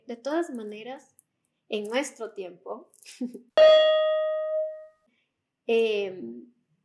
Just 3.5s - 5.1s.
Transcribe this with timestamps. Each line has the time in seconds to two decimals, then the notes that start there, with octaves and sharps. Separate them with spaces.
3.57 D#5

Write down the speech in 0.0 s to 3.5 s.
de todas maneras, en nuestro tiempo,